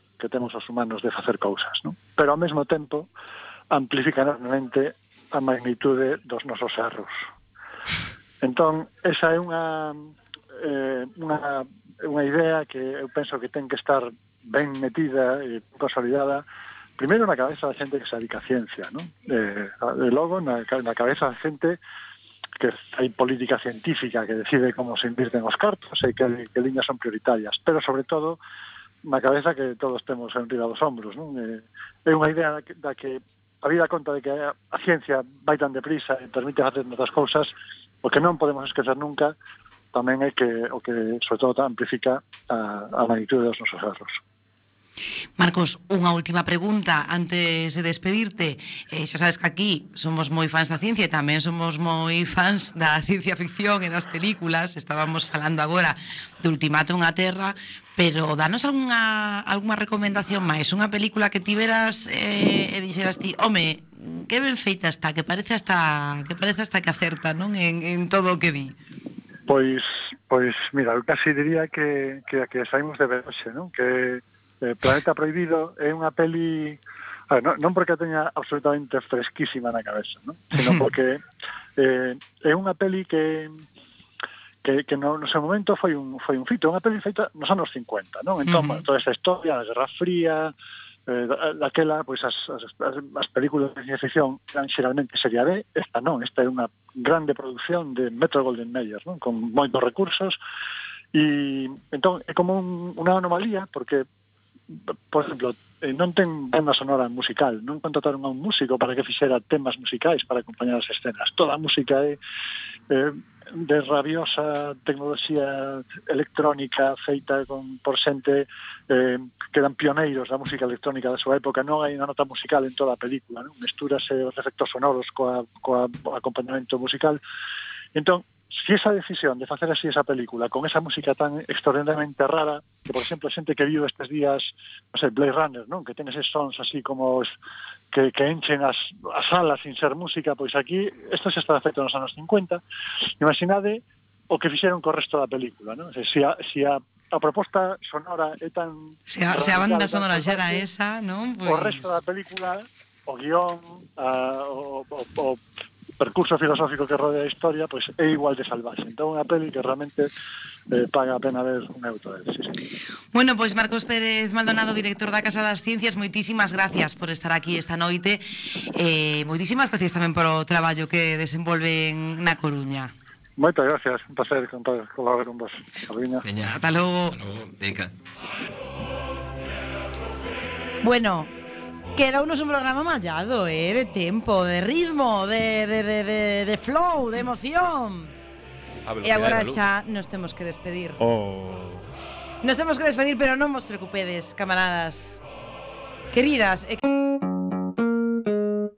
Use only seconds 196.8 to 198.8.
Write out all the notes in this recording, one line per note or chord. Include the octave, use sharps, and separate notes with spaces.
C#4
F#2
F#2
A#3
G#3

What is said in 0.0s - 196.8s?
que temos os humanos de facer cousas, non? pero ao mesmo tempo amplifica enormemente a magnitude dos nosos erros. Entón, esa é unha, eh, unha, unha idea que eu penso que ten que estar ben metida eh, e consolidada primeiro na cabeza da xente que se dedica a ciencia non? Eh, e logo na, na cabeza da xente que hai política científica que decide como se invirten os cartos e que, que liñas son prioritarias, pero sobre todo na cabeza que todos temos enrida dos hombros. Non? eh, é unha idea da que, da que a vida conta de que a ciencia vai tan deprisa e permite facer outras cousas, o que non podemos esquecer nunca tamén é que o que sobre todo amplifica a, a magnitude dos nosos erros. Marcos, unha última pregunta antes de despedirte. Eh, xa sabes que aquí somos moi fans da ciencia e tamén somos moi fans da ciencia ficción e das películas. Estábamos falando agora de Ultimátum a Terra, pero danos algunha, algunha recomendación máis, unha película que tiveras eh, e dixeras ti, home, que ben feita está, que parece hasta que parece hasta que acerta, non? En, en todo o que di. Pois, pois mira, eu casi diría que, que, que saímos de Veloxe, non? Que, eh, Planeta Prohibido é unha peli a ver, non, non porque a teña absolutamente fresquísima na cabeza, non? sino porque eh, é unha peli que que, que no, no seu momento foi un foi un fito, unha peli feita nos anos 50, non? Entón, uh -huh. toda esa historia da Guerra Fría, eh, daquela, pois as, as, as películas de ciencia ficción eran xeralmente sería B, esta non, esta é unha grande produción de Metro Golden Mayer, non? con moitos recursos, e entón é como un, unha anomalía, porque por exemplo, eh, non ten banda sonora musical, non contrataron a un músico para que fixera temas musicais para acompañar as escenas. Toda a música é eh, de rabiosa tecnoloxía electrónica feita con por xente eh, que eran pioneiros da música electrónica da súa época, non hai unha nota musical en toda a película, non? mestúrase os efectos sonoros coa, coa acompañamento musical. Entón, si esa decisión de facer así esa película con esa música tan extraordinariamente rara que por exemplo xente que viu estes días non sei, Blade Runner, non? que ten eses sons así como os, que, que enchen as, as salas sin ser música pois aquí, isto se está feito nos anos 50 imaginade o que fixeron co resto da película non? se, se, a, si a a proposta sonora é tan... Se a, se a banda sonora xa era esa, non? Pues... O resto pois. da película, o guión, a, o, o, o percurso filosófico que rodea a historia pois é igual de salvaxe. Entón unha peli que realmente eh, paga a pena ver un auto eh, Sí, sí. Bueno, pois Marcos Pérez Maldonado, director da Casa das Ciencias, moitísimas gracias por estar aquí esta noite. Eh, moitísimas gracias tamén polo traballo que desenvolven na Coruña. Moitas gracias, un placer colaborar con vos. Veña, ata logo. Ata logo. Venga. Bueno, quedounos un programa mallado, eh, de tempo, de ritmo, de, de, de, de, de flow, de emoción. E agora xa nos temos que despedir. Oh. Nos temos que despedir, pero non vos preocupedes, camaradas. Queridas e